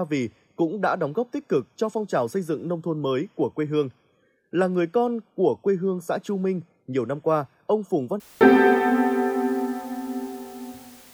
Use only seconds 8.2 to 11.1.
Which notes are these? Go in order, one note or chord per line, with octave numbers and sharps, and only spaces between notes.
B3 C4 G4 A4